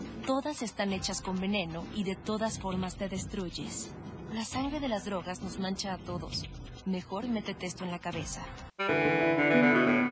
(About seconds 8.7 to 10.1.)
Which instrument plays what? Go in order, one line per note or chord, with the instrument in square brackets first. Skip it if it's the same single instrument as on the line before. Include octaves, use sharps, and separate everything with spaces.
[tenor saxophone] G3
[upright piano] D3 [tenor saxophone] E3
[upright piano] D3
E4
[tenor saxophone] D3 [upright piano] D4
[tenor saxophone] E3 [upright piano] B3
[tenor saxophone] D3
[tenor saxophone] B2 [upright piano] E4
[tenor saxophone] A2 [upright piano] B3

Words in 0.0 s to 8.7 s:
todas están hechas con veneno y de todas formas te destruyes. La sangre de las drogas nos mancha a todos. Mejor métete esto en la cabeza.